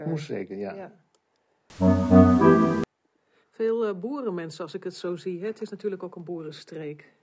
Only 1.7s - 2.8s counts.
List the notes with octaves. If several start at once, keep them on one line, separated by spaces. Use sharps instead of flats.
F#2 F#3 B3
F#2 F#3 B3
E3 A3 E4 G4